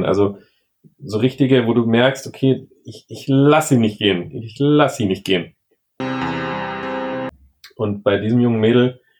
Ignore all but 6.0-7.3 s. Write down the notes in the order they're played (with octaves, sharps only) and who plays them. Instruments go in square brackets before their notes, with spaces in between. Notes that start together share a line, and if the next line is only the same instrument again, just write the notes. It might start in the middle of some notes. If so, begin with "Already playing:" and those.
Already playing: [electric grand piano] E2 C3 G3 C4
E2
G3
C4
C3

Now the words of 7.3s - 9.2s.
Und bei diesem jungen Mädel